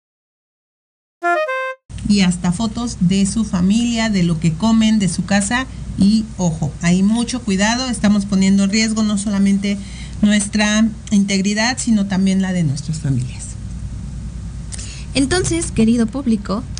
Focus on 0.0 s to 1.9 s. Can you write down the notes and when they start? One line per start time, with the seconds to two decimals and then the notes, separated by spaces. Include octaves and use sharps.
1.24 F4
1.36 D#5
1.47 C5